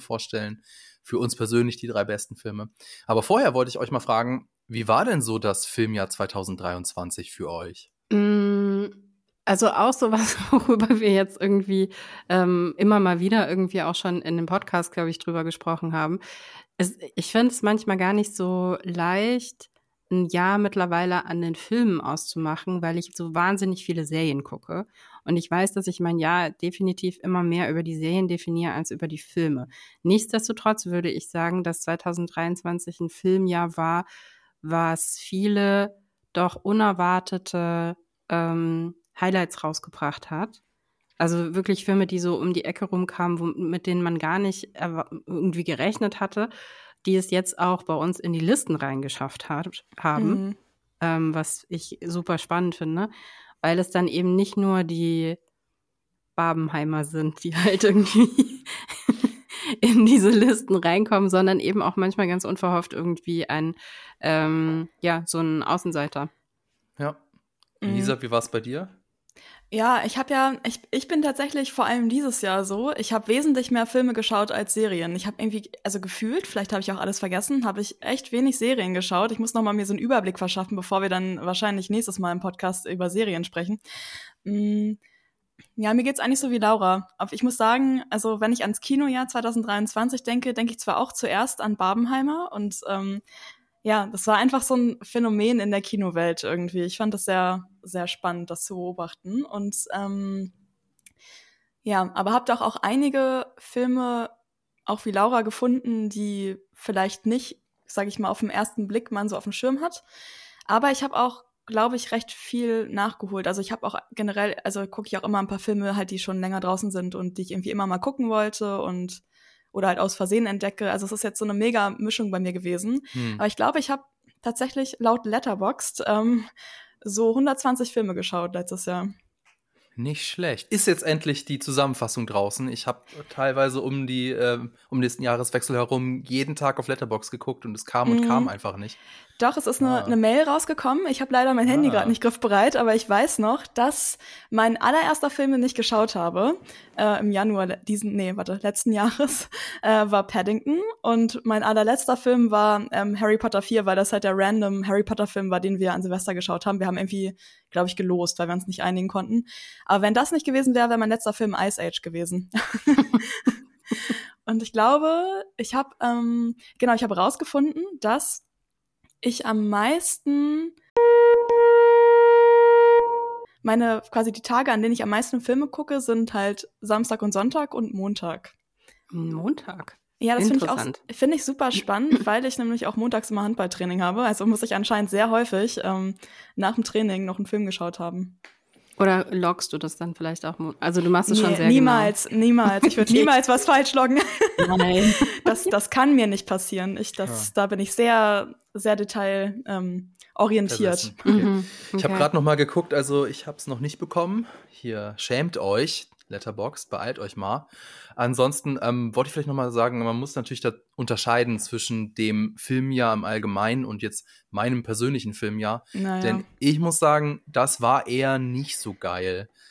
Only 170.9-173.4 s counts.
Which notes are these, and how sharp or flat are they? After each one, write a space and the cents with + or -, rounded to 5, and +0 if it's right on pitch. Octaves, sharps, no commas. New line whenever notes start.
A#4 +25
A#4 +15